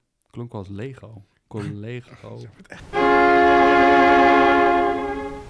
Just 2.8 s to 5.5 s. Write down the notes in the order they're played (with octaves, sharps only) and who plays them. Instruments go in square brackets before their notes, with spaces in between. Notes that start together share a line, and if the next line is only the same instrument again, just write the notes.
[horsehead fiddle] C#4 G#4 [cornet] F4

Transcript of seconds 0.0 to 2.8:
klonk wel als Lego. Collega.